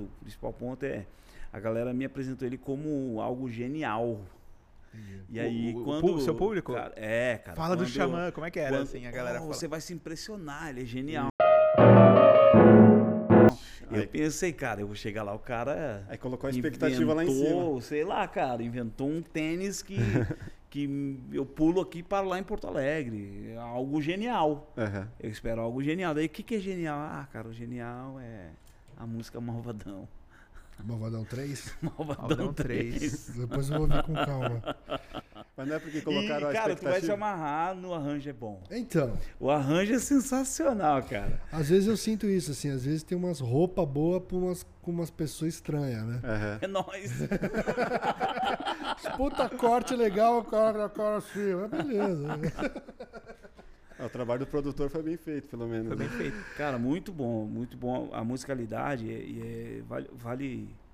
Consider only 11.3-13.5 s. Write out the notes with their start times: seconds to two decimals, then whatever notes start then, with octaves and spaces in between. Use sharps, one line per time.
11.40 D#5 F5
11.78 A#2 G3 B3 D4 C#5 D#5
11.96 D5 E5
12.16 C#5 D#5
12.35 C#5 D#5
12.54 A2 F3 G#3 B3
13.30 A2 F3 G#3 B3